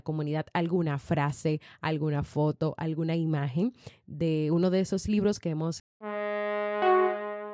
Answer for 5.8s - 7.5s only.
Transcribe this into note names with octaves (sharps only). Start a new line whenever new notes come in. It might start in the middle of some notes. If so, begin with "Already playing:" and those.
G#3
F#4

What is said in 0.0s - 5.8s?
comunidad alguna frase, alguna foto, alguna imagen de uno de esos libros que hemos